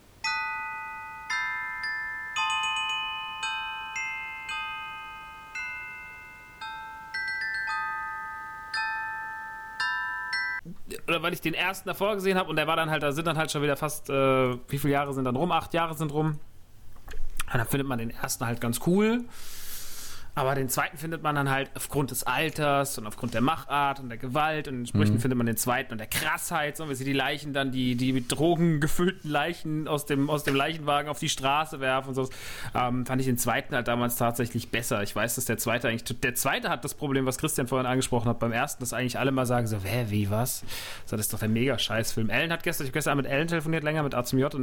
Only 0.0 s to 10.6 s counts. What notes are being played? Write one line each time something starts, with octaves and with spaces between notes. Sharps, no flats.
A5 D#6 F#6 B6 D#7
B5 E6 G6 A6 C7
A6
A5 C6 D#6 D#7 F#7
D#7 F#7
D#7 F#7
D#7 F#7
D#7 F#7
A5 E6 G6 D#7 F#7
C7 E7
A5 D#6 G6 D#7 F#7
B5 F#6 C7 E7
A5 E6 G6
G6 B6
G6 B6
A6
G6
A5 D#6 G6
A5 E6 G6 A6
B5 E6 G6 A6
G6 B6